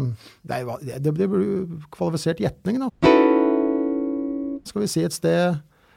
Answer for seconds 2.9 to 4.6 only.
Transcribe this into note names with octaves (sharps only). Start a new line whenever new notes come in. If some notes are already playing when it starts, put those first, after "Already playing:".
C#4 D#4 E4 F#4 A4 B4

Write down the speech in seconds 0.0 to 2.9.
Det, det blir kvalifisert gjetning, da.